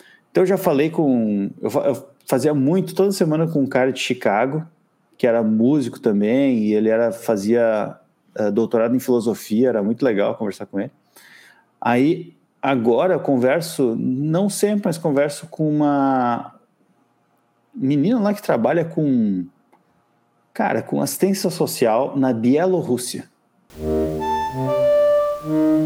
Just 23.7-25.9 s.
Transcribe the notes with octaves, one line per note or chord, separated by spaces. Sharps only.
D#2
A5
C3
D5
D#3